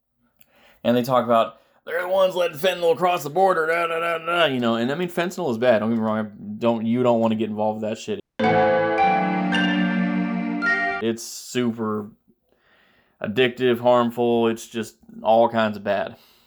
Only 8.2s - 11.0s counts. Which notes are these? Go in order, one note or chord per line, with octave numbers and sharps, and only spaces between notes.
A2 E3 C5 F#5
F#3 A#3 D4 G5
G6 A6 F7
G4 F5 F6 A#6